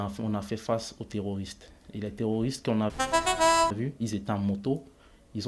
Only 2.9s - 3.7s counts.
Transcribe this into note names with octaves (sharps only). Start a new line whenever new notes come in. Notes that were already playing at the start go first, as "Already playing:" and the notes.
C4
E4
F#4
E4